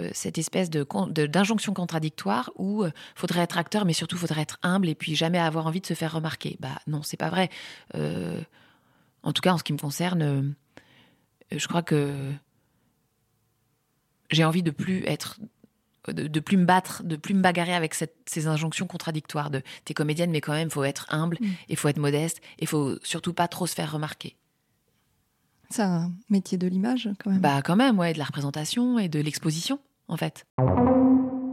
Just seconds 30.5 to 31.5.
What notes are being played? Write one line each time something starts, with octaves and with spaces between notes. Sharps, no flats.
C3
F#2
B3
C4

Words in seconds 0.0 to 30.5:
cette espèce de d'injonction contradictoire où faudrait être acteur, mais surtout faudrait être humble et puis jamais avoir envie de se faire remarquer. Bah non, c'est pas vrai. en tout cas, en ce qui me concerne je crois que j'ai envie de plus être de, plus me battre, de plus me bagarrer avec ces injonctions contradictoires de t'es comédienne, mais quand même, faut être humble, il mm. faut être modeste, et faut surtout pas trop se faire remarquer. C'est un métier de l'image, quand même. Bah, quand même, ouais, de la représentation et de l'exposition, en fait.